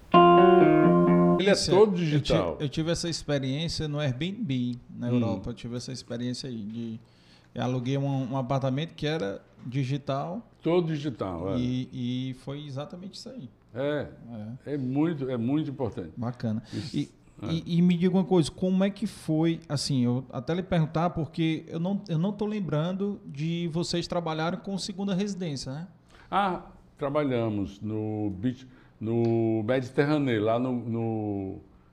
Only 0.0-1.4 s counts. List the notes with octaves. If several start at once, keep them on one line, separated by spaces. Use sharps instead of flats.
F2 F4
F#3
D#3
F2
F2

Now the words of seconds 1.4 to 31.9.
Ele é todo eu ti- digital. Eu, tive essa experiência no Airbnb, na Hum. Europa. Eu tive essa experiência aí. De, eu aluguei um, um apartamento que era digital Todo digital. É. e, e foi exatamente isso aí. É, É, é muito, é muito importante. bacana. Isso, E, é. e, e me diga uma coisa, como é que foi, assim, eu até lhe perguntar, porque eu não, eu não tô lembrando de vocês trabalharem com segunda residência, né? Ah, trabalhamos no Beach, no Mediterrâneo, lá no, no,